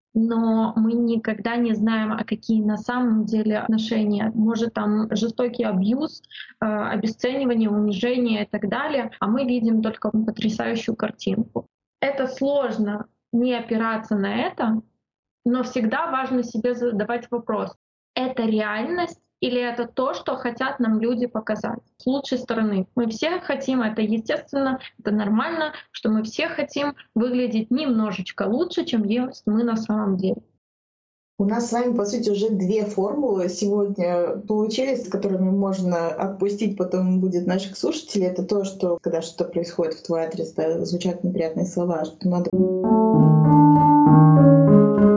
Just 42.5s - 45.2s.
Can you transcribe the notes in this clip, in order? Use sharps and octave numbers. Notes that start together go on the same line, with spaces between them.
F#3
A3
D#3
D4
D4
D#3
C#4
G#3
G#3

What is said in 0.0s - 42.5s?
но мы никогда не знаем, а какие на самом деле отношения. Может там жестокий абьюз, э, обесценивание, унижение и так далее, а мы видим только потрясающую картинку. Это сложно не опираться на это, но всегда важно себе задавать вопрос. Это реальность или это то, что хотят нам люди показать с лучшей стороны. Мы все хотим, это естественно, это нормально, что мы все хотим выглядеть немножечко лучше, чем есть мы на самом деле. У нас с вами, по сути, уже две формулы сегодня получились, с которыми можно отпустить потом будет наших слушателей. Это то, что когда что-то происходит в твой адрес, да, звучат неприятные слова, что надо